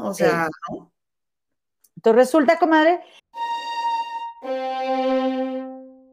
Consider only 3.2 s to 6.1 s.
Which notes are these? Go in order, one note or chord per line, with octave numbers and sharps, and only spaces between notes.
A#5
C4